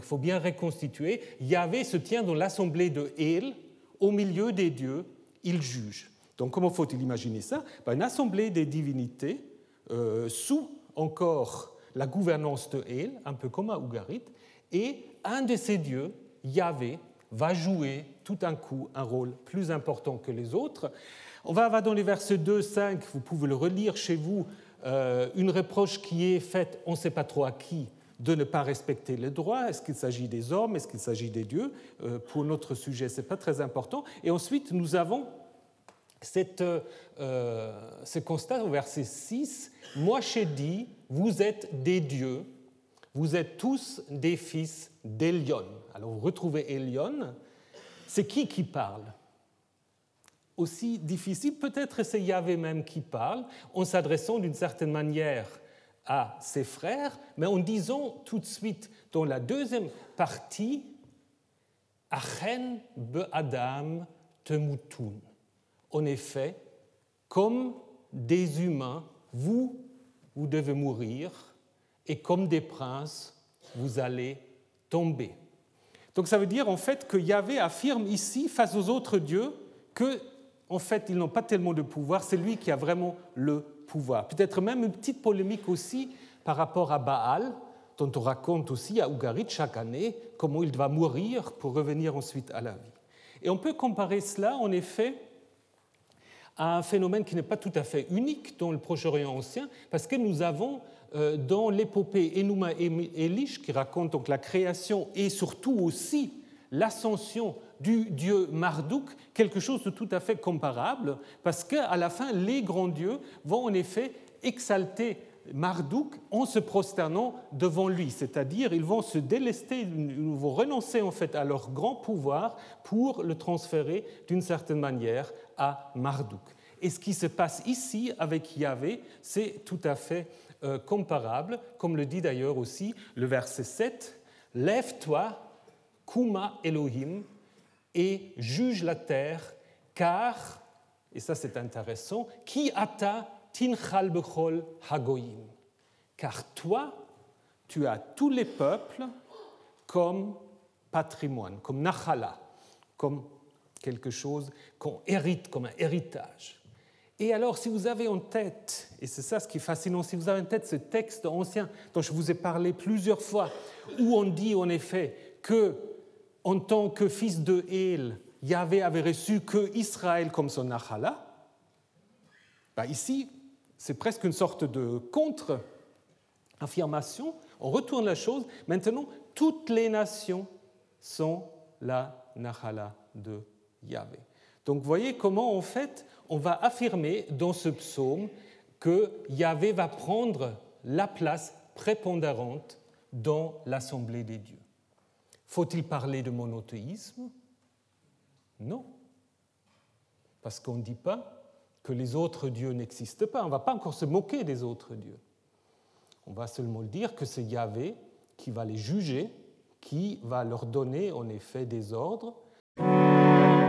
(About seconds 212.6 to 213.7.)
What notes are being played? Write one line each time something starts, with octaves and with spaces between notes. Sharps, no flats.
D3 F#3 B3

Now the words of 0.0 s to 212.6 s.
il faut bien reconstituer. Yahvé se tient dans l'assemblée de El, au milieu des dieux, il juge. Donc comment faut-il imaginer ça? Ben, Une assemblée des divinités euh, sous encore la gouvernance de El, un peu comme à Ougarit, et un de ces dieux, Yahvé, va jouer tout d'un coup un rôle plus important que les autres. On va dans les versets 2, 5, vous pouvez le relire chez vous, euh, une reproche qui est faite, on ne sait pas trop à qui, de ne pas respecter les droits. Est-ce qu'il s'agit des hommes? Est-ce qu'il s'agit des dieux? Euh, Pour notre sujet, ce n'est pas très important. Et ensuite, nous avons cette, euh, ce constat au verset 6. Moi, j'ai dit, vous êtes des dieux, vous êtes tous des fils d'Elion. Alors, vous retrouvez Elion. C'est qui qui parle? Aussi difficile. Peut-être c'est Yahvé même qui parle en s'adressant d'une certaine manière à ses frères, mais en disant tout de suite dans la deuxième partie, Achen be Adam temutun. En effet, comme des humains, vous, vous devez mourir, et comme des princes, vous allez tomber. Donc ça veut dire en fait que Yahvé affirme ici, face aux autres dieux, que en fait ils n'ont pas tellement de pouvoir, c'est lui qui a vraiment le pouvoir. Peut-être même une petite polémique aussi par rapport à Baal, dont on raconte aussi à Ougarit chaque année comment il va mourir pour revenir ensuite à la vie. Et on peut comparer cela en effet à un phénomène qui n'est pas tout à fait unique dans le Proche-Orient ancien, parce que nous avons euh, dans l'épopée Enuma Elish, qui raconte donc la création et surtout aussi l'ascension du dieu Marduk, quelque chose de tout à fait comparable, parce qu'à la fin, les grands dieux vont en effet exalter Marduk en se prosternant devant lui, c'est-à-dire ils vont se délester, ils vont renoncer en fait à leur grand pouvoir pour le transférer d'une certaine manière à Marduk. Et ce qui se passe ici avec Yahvé, c'est tout à fait euh, comparable, comme le dit d'ailleurs aussi le verset 7, Lève-toi, Kuma Elohim, et juge la terre, car, et ça c'est intéressant, qui ata tinchal bechol hagoyim, car toi, tu as tous les peuples comme patrimoine, comme nachala, comme quelque chose qu'on hérite, comme un héritage. Et alors, si vous avez en tête, et c'est ça ce qui est fascinant, si vous avez en tête ce texte ancien dont je vous ai parlé plusieurs fois, où on dit en effet que, en tant que fils de El, Yahvé avait reçu que Israël comme son Achala, bah ici, c'est presque une sorte de contre-affirmation. On retourne la chose. Maintenant, toutes les nations sont la Nachala de Yahvé. Donc voyez comment en fait on va affirmer dans ce psaume que Yahvé va prendre la place prépondérante dans l'assemblée des dieux. Faut-il parler de monothéisme? Non. Parce qu'on ne dit pas que les autres dieux n'existent pas. On ne va pas encore se moquer des autres dieux. On va seulement dire que c'est Yahvé qui va les juger, qui va leur donner en effet des ordres